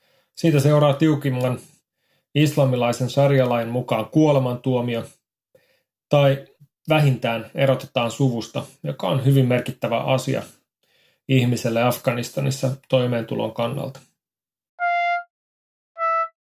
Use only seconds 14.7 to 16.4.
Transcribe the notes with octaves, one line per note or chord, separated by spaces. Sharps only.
F5
E5